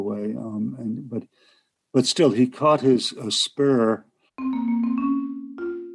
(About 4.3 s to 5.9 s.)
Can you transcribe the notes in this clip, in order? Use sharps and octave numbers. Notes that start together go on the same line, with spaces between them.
C4
A#3
A#3
C4
C#4
F4